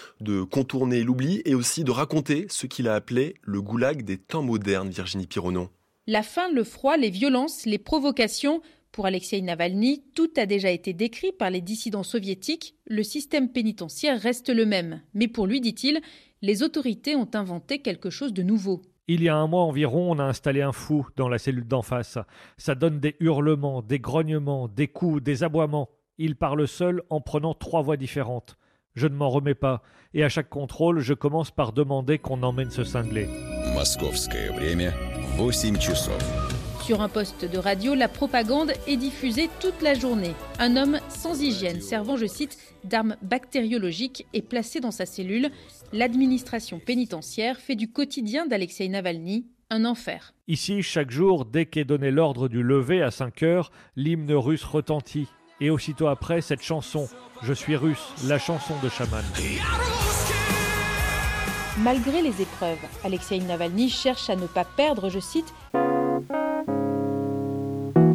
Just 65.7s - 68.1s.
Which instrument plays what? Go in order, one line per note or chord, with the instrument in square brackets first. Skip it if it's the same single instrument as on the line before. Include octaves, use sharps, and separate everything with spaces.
[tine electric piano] C#3 B3 F4
C#4 D#4
G#2 C#3
[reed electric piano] E3 A#3 F#4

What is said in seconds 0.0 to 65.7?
de contourner l'oubli et aussi de raconter ce qu'il a appelé le goulag des temps modernes, Virginie Pironon. La faim, le froid, les violences, les provocations, pour Alexei Navalny, tout a déjà été décrit par les dissidents soviétiques, le système pénitentiaire reste le même. Mais pour lui, dit-il, les autorités ont inventé quelque chose de nouveau. Il y a un mois environ, on a installé un fou dans la cellule d'en face. Ça donne des hurlements, des grognements, des coups, des aboiements. Il parle seul en prenant trois voix différentes. Je ne m'en remets pas, et à chaque contrôle, je commence par demander qu'on emmène ce cinglé. время 8 часов. Sur un poste de radio, la propagande est diffusée toute la journée. Un homme sans hygiène, servant, je cite, d'armes bactériologiques, est placé dans sa cellule. L'administration pénitentiaire fait du quotidien d'Alexei Navalny un enfer. Ici, chaque jour, dès qu'est donné l'ordre du lever à 5 heures, l'hymne russe retentit. Et aussitôt après, cette chanson, Je suis russe, la chanson de Chaman. Malgré les épreuves, Alexei Navalny cherche à ne pas perdre, je cite,